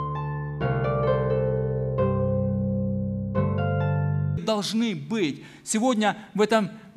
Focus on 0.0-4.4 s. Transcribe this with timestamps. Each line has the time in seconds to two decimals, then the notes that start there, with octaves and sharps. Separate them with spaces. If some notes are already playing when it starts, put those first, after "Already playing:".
Already playing: D2 D3 C6
0.15 A5
0.60 C2 C3 A3 F5
0.84 D5
1.03 A4 C5
1.30 A4
1.98 G2 G3 C5
3.35 G2 D3 A3 C5
3.58 F5
3.80 A5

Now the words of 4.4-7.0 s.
должны быть. Сегодня в этом,